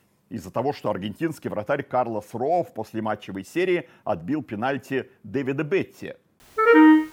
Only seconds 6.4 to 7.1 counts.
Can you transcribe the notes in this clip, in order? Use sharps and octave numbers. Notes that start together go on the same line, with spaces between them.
A4
A#4
D#4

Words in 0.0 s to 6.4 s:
из-за того, что аргентинский вратарь Карлос Роу после матчевой серии отбил пенальти Дэвида Бетти–